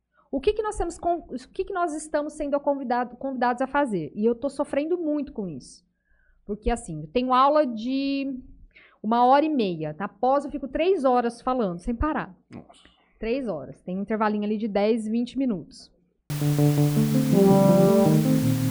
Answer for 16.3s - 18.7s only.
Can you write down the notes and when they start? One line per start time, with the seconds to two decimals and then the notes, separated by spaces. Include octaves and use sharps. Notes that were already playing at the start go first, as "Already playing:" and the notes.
Already playing: D3
16.41 D3
16.59 D3
16.78 D3
16.97 A3
17.15 C4
17.32 F3 G3
17.51 D3
17.69 F3
17.88 A3
18.06 D#3
18.25 C4
18.43 A#2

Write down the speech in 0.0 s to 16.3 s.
O que, que nós temos o que, que nós estamos sendo convidado- convidados a fazer? E eu estou sofrendo muito com isso. Porque assim, eu tenho aula de uma hora e meia. Na pós eu fico três horas falando, sem parar. Nossa. Três horas. Tem um intervalinho ali de 10, 20 minutos.